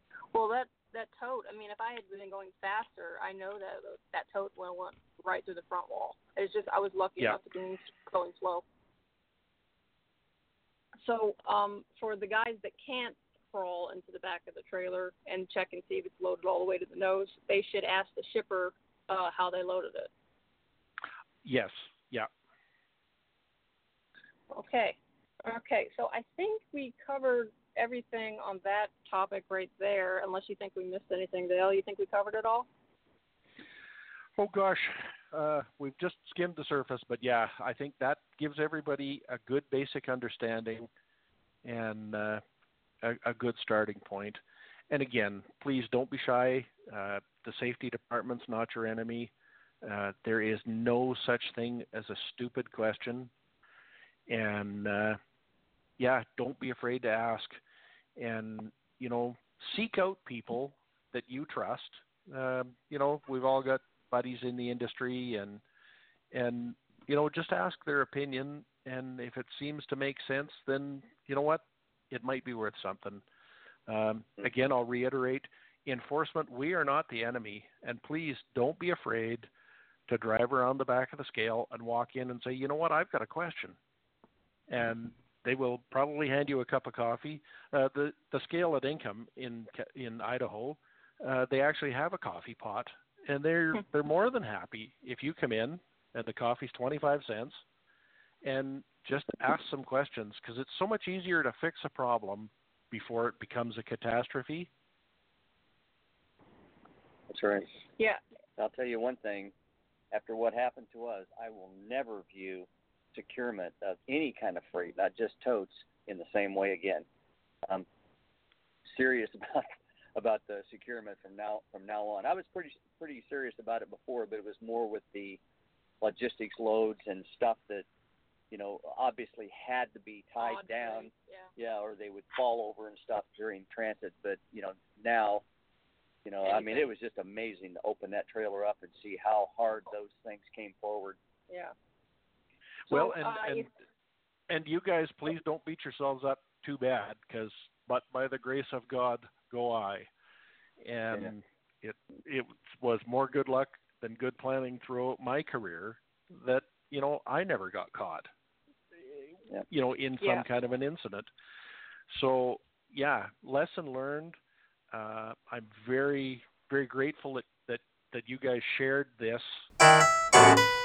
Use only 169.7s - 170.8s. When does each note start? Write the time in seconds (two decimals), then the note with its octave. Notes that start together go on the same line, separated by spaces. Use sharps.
169.80 D#3 D4 E4 G5
170.01 E5
170.33 A1 F#2 B2 B3 D4 C#6
170.57 B4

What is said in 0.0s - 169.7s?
Well, that that tote. I mean, if I had been going faster, I know that that tote went went right through the front wall. It's just I was lucky Yeah. enough to be going slow. So, um, for the guys that can't crawl into the back of the trailer and check and see if it's loaded all the way to the nose, they should ask the shipper uh, how they loaded it. Yes, yeah. Okay. Okay. So I think we covered everything on that topic right there. Unless you think we missed anything, Dale. You think we covered it all? Oh gosh, uh, we've just skimmed the surface, but yeah, I think that gives everybody a good basic understanding and uh, a, a good starting point. And again, please don't be shy. Uh, the safety department's not your enemy. Uh, there is no such thing as a stupid question. And uh, yeah, don't be afraid to ask. And you know, seek out people that you trust. Um, you know, we've all got buddies in the industry, and and you know, just ask their opinion. And if it seems to make sense, then you know what, it might be worth something. Um, again, I'll reiterate: enforcement. We are not the enemy, and please don't be afraid to drive around the back of the scale and walk in and say, you know what, I've got a question, and they will probably hand you a cup of coffee. Uh, the the scale at Inkom in in Idaho, uh, they actually have a coffee pot, and they're hmm. they're more than happy if you come in and the coffee's twenty five cents, and just ask some questions because it's so much easier to fix a problem before it becomes a catastrophe. That's right. Yeah. I'll tell you one thing. After what happened to us, I will never view securement of any kind of freight, not just totes, in the same way again. I'm serious about about the securement from now from now on. I was pretty pretty serious about it before, but it was more with the logistics loads and stuff that you know obviously had to be tied Odd down Yeah. yeah, or they would fall over and stuff during transit. But you know now, you know, I mean, it was just amazing to open that trailer up and see how hard those things came forward. Yeah. well, and uh, and and you guys, please don't beat yourselves up too bad, because but by the grace of God go I, and it it was more good luck than good planning throughout my career that you know I never got caught, Yep. you know, in some Yeah. kind of an incident. So yeah, lesson learned. Uh, I'm very very grateful that that that you guys shared this